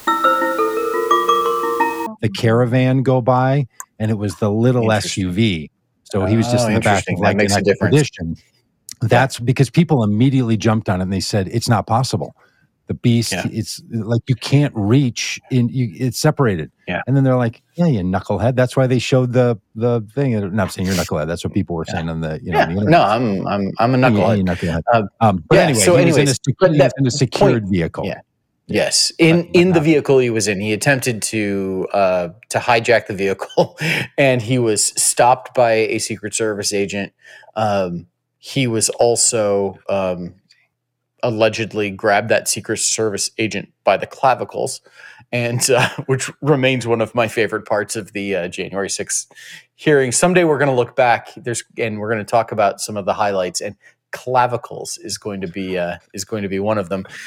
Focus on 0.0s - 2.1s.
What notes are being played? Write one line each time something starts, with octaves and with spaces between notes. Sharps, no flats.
E4 E6
C5 E6
E4
A4
A#4
F4
F4 D6
A#4 D6
A#4 C6
E4
E4 A#5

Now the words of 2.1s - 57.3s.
oh. caravan go by, and it was the little SUV. So he was just Oh, in the back of That like makes an a difference. That's because people immediately jumped on it and they said it's not possible. The Beast, Yeah. it's like you can't reach in. You, it's separated. Yeah. And then they're like, "Yeah, you knucklehead." That's why they showed the the thing. I'm not saying you're knucklehead. That's what people were saying on the you know. Yeah, the no, I'm I'm I'm a knucklehead. knucklehead. Uh, um, but yeah, anyway, so was in a, anyways, sec- but that in a secured vehicle. yeah. Yes, in in the vehicle he was in, he attempted to uh, to hijack the vehicle, and he was stopped by a Secret Service agent. Um, he was also um, allegedly grabbed that Secret Service agent by the clavicles, and uh, which remains one of my favorite parts of the uh, January 6th hearing. Someday we're going to look back. There's and we're going to talk about some of the highlights and clavicles is going to be uh, is going to be one of them.